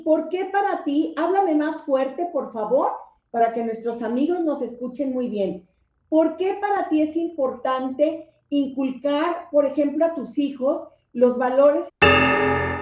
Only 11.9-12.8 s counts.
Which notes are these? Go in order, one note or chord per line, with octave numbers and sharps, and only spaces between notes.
F1 G#4 D#6 A6 E7 F7